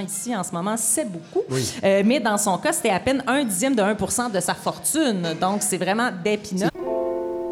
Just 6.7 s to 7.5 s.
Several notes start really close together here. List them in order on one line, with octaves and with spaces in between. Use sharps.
F#4 F4 C4 A3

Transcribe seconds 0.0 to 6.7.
ici en ce moment, c'est beaucoup. Euh, mais dans son cas, c'était à peine un dixième de 1% de sa fortune. Donc, c'est vraiment des peanuts.